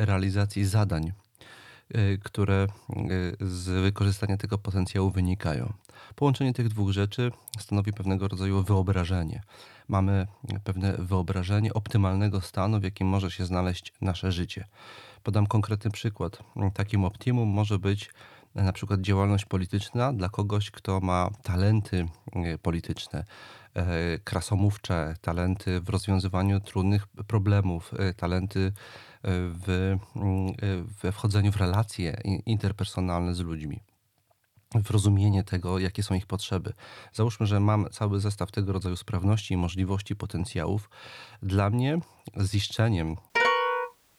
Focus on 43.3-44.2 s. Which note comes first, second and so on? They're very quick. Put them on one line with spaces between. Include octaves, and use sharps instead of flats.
A#4 B4 C#6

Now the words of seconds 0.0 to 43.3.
realizacji zadań, które y, z wykorzystania tego potencjału wynikają. Połączenie tych dwóch rzeczy stanowi pewnego rodzaju wyobrażenie. Mamy pewne wyobrażenie optymalnego stanu, w jakim może się znaleźć nasze życie. Podam konkretny przykład. Takim optimum może być na przykład działalność polityczna dla kogoś, kto ma talenty e, polityczne, e, krasomówcze, talenty w rozwiązywaniu trudnych problemów, e, talenty w, we wchodzeniu w relacje interpersonalne z ludźmi w rozumienie tego, jakie są ich potrzeby. Załóżmy, że mam cały zestaw tego rodzaju sprawności, możliwości, potencjałów. Dla mnie ziszczeniem